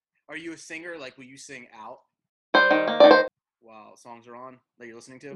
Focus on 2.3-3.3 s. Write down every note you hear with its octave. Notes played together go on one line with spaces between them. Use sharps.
G3 C5
D#3
A#3
D#3 D5
C5